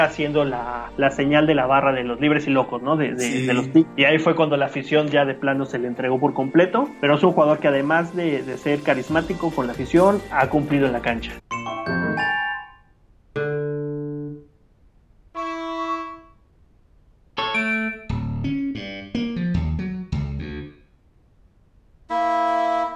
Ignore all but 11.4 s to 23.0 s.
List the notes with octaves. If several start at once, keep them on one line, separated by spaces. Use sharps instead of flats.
A#2 C6 C#7 E7
E4 E5 G5 C#6
F2 C3 F3 G6
G#2 D#3 A3
G5 G#5 B5 A6 D7 F7
D3
E4 C#6
A4 C#5
A3 D7
D1
C#4
G2
A#3
F3
D#2
F#3
C#2
D2
A#3 E4 E5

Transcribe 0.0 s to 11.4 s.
haciendo la, la señal de la barra de los libres y locos, ¿no? De, de, los Y ahí fue cuando la afición ya de plano se le entregó por completo. Pero es un jugador que además de, de ser carismático con la afición, ha cumplido en la cancha.